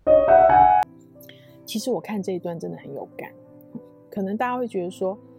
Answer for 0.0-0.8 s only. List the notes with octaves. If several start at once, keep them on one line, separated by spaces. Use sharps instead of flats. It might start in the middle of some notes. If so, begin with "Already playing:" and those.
C#5 D#5
E5 F#5
F#5 G#5